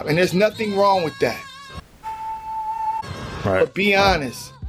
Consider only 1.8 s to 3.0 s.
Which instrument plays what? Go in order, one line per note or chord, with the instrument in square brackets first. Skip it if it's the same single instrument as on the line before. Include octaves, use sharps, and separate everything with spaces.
[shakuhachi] A5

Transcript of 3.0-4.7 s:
Right. but be honest.